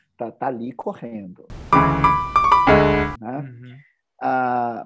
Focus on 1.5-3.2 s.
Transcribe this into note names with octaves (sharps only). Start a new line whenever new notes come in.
D2 C#3 E3 G#3 B5 D6
B5 D6
D6
C#6
B5 D6
D2 D3 G#3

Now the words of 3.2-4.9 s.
né? Uhum. Ah,